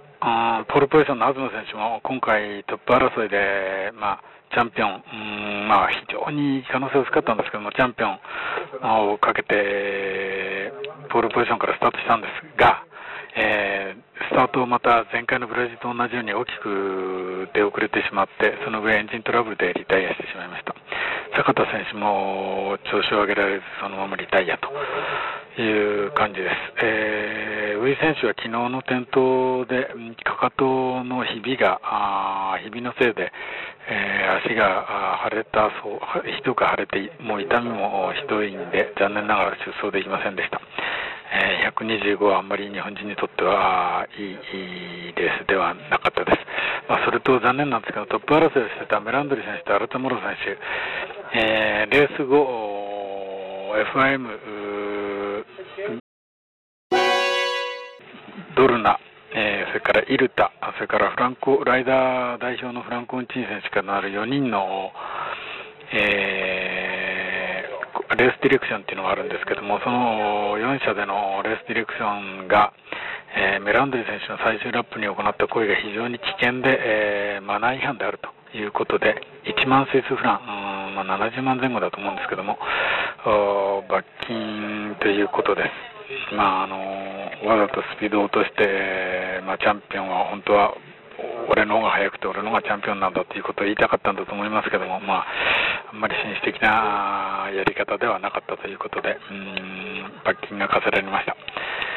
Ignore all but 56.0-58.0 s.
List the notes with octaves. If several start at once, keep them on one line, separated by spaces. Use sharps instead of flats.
F#4 B4 C#5 F#5 G5